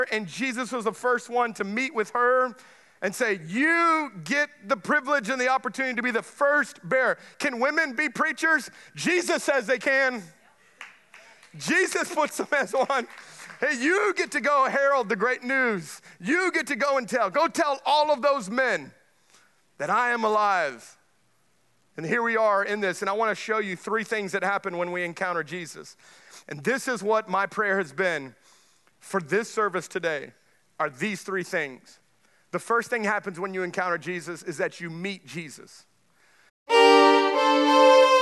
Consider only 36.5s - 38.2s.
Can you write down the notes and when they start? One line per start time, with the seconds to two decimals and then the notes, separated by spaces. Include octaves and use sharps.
36.69 D4 G4 A#4
37.35 D4 A4 C5
37.67 C5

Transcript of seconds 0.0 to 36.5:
and Jesus was the first one to meet with her and say, You get the privilege and the opportunity to be the first bearer. Can women be preachers? Jesus says they can. Jesus puts them as one. Hey, you get to go herald the great news. You get to go and tell. Go tell all of those men that I am alive. And here we are in this, and I want to show you three things that happen when we encounter Jesus. And this is what my prayer has been for this service today are these three things. The first thing happens when you encounter Jesus is that you meet Jesus.